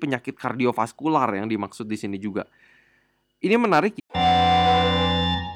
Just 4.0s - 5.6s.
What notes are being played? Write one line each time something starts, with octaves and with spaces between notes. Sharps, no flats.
F2 C4 D4 B4 F#5 A#5 A6
G#5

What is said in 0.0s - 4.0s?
penyakit kardiovaskular yang dimaksud di sini juga. Ini menarik